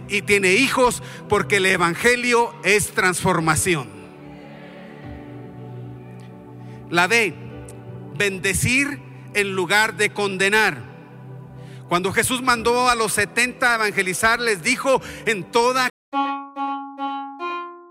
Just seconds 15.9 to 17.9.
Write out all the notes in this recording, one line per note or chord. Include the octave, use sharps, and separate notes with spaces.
C#4
C#4
C#4
F4